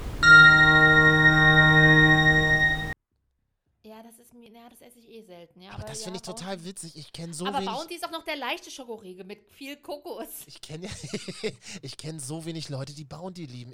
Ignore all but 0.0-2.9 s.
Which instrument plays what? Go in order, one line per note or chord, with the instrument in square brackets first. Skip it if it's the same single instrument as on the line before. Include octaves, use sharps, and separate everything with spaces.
[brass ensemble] D#3 [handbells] F6 [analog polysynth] A#6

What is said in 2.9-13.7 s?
Ja, das ist mir, ja, das esse ich eh selten, ja. Aber das ja, finde ich Bounty- total witzig. Ich kenne so Aber wenig. Bounty ist auch noch der leichte Schokoriegel mit viel Kokos. Ich kenne ich kenn so wenig Leute, die Bounty lieben.